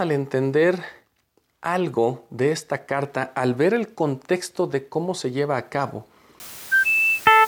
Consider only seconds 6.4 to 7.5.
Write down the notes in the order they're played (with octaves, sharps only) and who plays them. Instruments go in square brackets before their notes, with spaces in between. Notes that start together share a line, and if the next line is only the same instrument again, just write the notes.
[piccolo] G6
E7
[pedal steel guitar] A4 [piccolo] C7